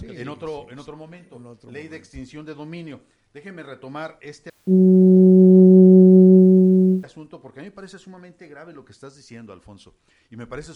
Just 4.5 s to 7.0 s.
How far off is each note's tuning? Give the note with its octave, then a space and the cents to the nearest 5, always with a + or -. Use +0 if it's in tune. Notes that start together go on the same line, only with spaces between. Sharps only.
F#3 +10